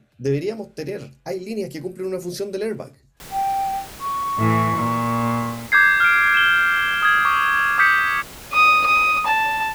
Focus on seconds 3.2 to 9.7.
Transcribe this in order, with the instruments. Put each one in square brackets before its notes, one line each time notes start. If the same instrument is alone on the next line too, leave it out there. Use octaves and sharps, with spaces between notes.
[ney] G5
C#6
[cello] A2 E3
A#2
[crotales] D6 G6 G#6 C7
F6 D7
E7 G7
D#6 G#6
C#6 D6
D6 D#6 G6 B6 C#7
[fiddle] D#6
D#6
A5